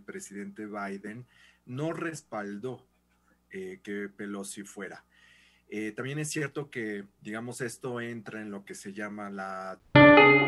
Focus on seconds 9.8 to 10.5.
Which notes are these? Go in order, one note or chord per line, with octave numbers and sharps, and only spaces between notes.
C#3 D4
G#4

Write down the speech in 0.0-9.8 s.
presidente Biden no respaldó eh, que Pelosi fuera. Eh, también es cierto que, digamos, esto entra en lo que se llama la